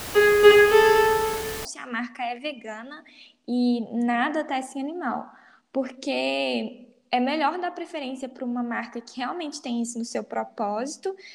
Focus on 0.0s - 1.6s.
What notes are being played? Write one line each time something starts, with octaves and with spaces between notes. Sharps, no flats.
G#4
G#4
A4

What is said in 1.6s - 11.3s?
se a marca é vegana e nada testa em animal. Porque é melhor dar preferência para uma marca que realmente tem isso no seu propósito